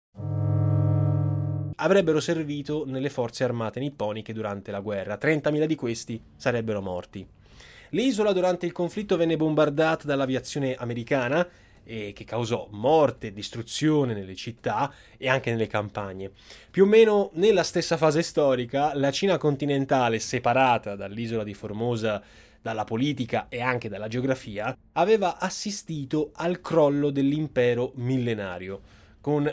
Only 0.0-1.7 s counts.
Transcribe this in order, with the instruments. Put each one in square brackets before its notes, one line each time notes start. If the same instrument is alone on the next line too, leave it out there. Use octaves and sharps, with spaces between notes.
[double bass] G#2 D3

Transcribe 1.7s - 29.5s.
avrebbero servito nelle forze armate nipponiche durante la guerra, 30.000 di questi sarebbero morti. L'isola durante il conflitto venne bombardata dall'aviazione americana e che causò morte distruzione nelle città e anche nelle campagne. Più o meno nella stessa fase storica, la Cina continentale, separata dall'isola di Formosa dalla politica e anche dalla geografia, aveva assistito al crollo dell'impero millenario, con